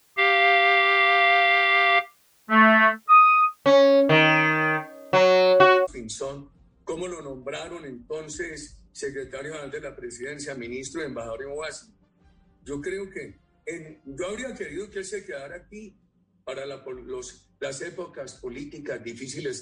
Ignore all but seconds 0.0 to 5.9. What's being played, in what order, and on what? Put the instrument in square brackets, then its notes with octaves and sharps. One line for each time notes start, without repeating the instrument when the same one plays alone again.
[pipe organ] G4 F5
[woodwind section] A3
D#6
[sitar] C#4
D#3
F#3
F#4